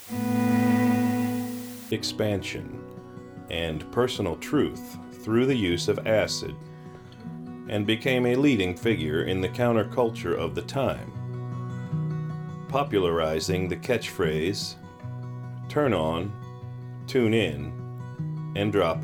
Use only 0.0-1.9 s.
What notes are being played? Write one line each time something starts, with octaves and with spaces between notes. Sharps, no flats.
A2 B3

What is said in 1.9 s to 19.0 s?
expansion and personal truth through the use of acid and became a leading figure in the counterculture of the time, popularizing the catchphrase turn on, tune in, and drop